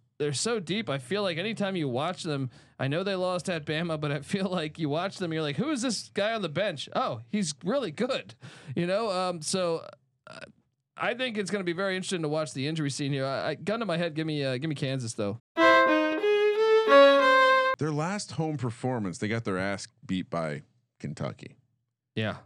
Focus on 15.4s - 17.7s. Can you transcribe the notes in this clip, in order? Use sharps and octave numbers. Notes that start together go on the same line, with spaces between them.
E4 C5
D#4
G#4
A4
C#4 C#5
C5